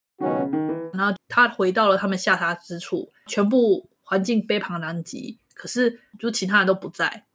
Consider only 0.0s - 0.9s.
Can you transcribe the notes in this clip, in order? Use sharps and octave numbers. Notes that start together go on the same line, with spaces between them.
C#2 B2 D#3 F#3 C#4 F#4
C#3
D#3
E3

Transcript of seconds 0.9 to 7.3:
然后他回到了他们下榻之处，全部环境杯旁狼藉，可是就其他人都不在。